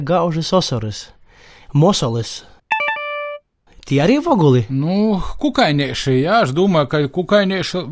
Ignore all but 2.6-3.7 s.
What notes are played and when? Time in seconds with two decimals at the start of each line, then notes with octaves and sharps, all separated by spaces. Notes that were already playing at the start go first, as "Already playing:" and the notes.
2.72 A5
2.80 D5
2.88 A5
2.96 D5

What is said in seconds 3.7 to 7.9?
Tie arī voguli? Nu, kukainieši, jā, es domāju, ka kukainieši